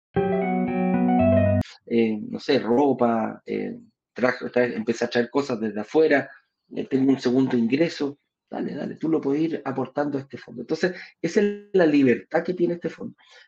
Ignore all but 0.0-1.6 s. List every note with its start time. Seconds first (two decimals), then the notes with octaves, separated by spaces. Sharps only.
0.16 F#3 G4
0.32 E5
0.42 B3 F#5
0.68 F#3 G5
0.94 B3
1.08 F#5
1.19 G2 E5
1.32 C5
1.37 D#5
1.46 B3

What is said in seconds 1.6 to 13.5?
eh, no sé, ropa, eh, empecé a traer cosas desde afuera, eh, tengo un segundo ingreso, dale, dale, tú lo puedes ir aportando a este fondo. Entonces, esa es la libertad que tiene este fondo.